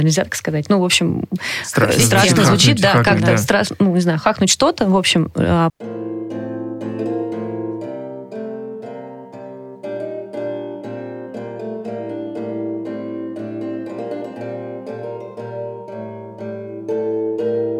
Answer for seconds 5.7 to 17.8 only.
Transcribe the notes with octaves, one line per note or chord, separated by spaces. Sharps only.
A2 F3 A#3
A2 F3 C4
A2 F3 C4
A3
A#3
A2 F3
C3 G3
C3 G3 A3
C3 G3 A#3
C3 G3
A#2 G3 D4
D#4
A#2 G3 D4
A#2 G3 C4
A#2 G3 A#3
A3
A2 G3 A#3
D4
A2 G3 A#3
A2 G3 C4
A2 G3 D4
C4
A#2 G3 C4
A#3
D4
C4
A#2 G3
A#2 G3 A4
A#4
C5
A#2 G3 A#4
A2 G3
A2 G3
A2 G3 A4
A2 G3 A#4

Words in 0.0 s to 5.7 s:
нельзя так сказать. Ну, в общем, Страшно, страшно звучит, звучит, да, хакнуть, как-то да. страшно, ну, не знаю, хакнуть что-то, в общем, а